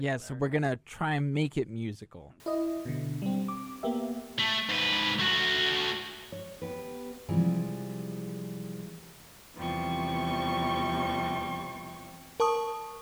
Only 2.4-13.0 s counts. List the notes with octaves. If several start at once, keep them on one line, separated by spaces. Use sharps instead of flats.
E4 D#5
B2 D3
G3 C4
D6
A#3 B3 G4 E5
A3
G#2 B4
A3 F#4
C#5
B3 G4 B4
C3 E3 F3 G3 G#3
E2 C3 F3 G3 C#6
A#4 A5 C#6 D#6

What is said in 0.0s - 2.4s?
yeah. So are- we're gonna try and make it musical.